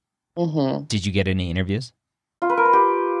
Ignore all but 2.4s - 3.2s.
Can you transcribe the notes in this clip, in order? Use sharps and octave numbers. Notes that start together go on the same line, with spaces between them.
F4
B4
A#4
B4
G4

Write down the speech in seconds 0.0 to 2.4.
mm-hmm. did you get any interviews?